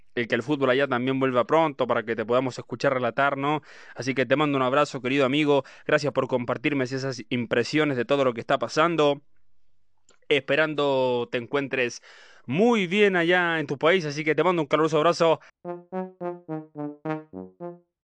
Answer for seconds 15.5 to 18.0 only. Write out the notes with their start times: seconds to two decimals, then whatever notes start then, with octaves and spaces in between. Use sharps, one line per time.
15.64 F3
15.92 F#3
16.21 F3
16.49 D#3
16.76 D3
17.05 D#3
17.33 F#2
17.60 F3